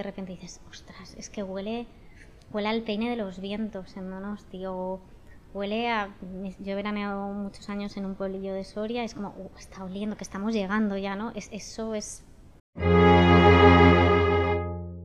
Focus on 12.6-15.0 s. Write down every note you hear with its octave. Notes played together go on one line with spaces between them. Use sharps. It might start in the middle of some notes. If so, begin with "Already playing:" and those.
F2 G#4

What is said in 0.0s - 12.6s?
repente dices, ostras, es que huele, huele al peine de los vientos en Donosti o huele a... Yo he veraneado muchos años en un pueblillo de Soria, es como, "Uh, está oliendo, que estamos llegando ya, ¿no? Es, eso es...